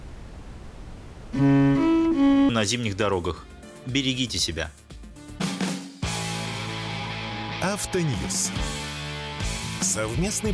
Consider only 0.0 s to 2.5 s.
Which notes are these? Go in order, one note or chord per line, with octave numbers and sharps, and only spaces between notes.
C#3
E4
C#4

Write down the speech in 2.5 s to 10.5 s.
на зимних дорогах. Берегите себя. Автоньюз. Совместный